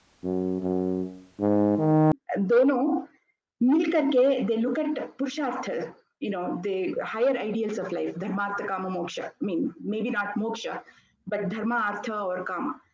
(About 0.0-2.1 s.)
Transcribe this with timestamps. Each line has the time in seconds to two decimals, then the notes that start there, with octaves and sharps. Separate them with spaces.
0.24 F#2
0.62 F#2
1.40 G#2
1.78 D#3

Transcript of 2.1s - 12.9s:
दोनों मिल करके they look at purushartha you know the higher ideals of life dharmartha kama moksha i mean maybe not moksha but dharma artha or kama